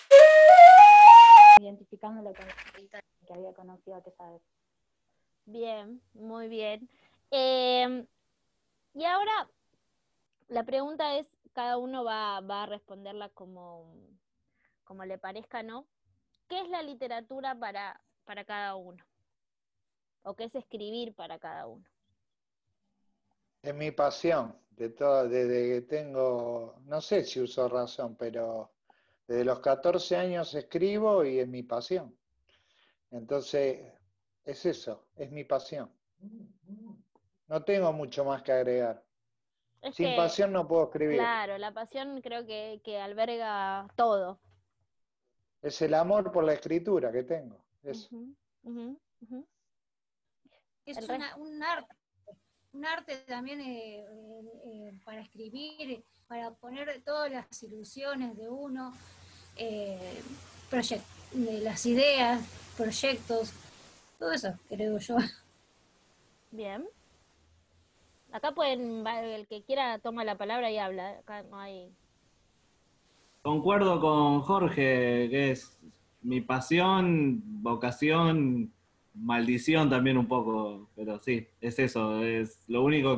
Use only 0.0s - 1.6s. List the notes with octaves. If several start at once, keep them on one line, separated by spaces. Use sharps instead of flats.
C#5
D#5
F#5
F5
F#5
G#5
A#5
G#5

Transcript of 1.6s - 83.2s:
identificándolo con el que había conocido aquella vez. Bien, muy bien. Eh, y ahora la pregunta es, cada uno va, va a responderla como, como le parezca, ¿no? ¿Qué es la literatura para, para cada uno? ¿O qué es escribir para cada uno? Es mi pasión, de todo, desde que tengo, no sé si uso razón, pero desde los 14 años escribo y es mi pasión. Entonces, es eso, es mi pasión. No tengo mucho más que agregar. Es Sin que, pasión no puedo escribir. claro, la pasión creo que, que alberga todo. Es el amor por la escritura que tengo. Eso. Es una- un arte, un arte también eh, eh, eh, para escribir, para poner todas las ilusiones de uno, eh, las ideas, proyectos, todo eso, creo yo. Bien. Acá pueden, el que quiera toma la palabra y habla. Acá no hay. Concuerdo con Jorge, que es mi pasión, vocación, maldición también un poco, pero sí, es eso, es lo único